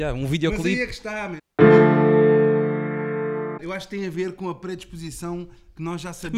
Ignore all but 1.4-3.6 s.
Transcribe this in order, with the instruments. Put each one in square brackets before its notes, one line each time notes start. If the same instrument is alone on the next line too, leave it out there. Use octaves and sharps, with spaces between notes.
[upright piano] D3 F3 A3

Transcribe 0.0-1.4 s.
Yeah, um Mas aí videoclipe. é que está, man.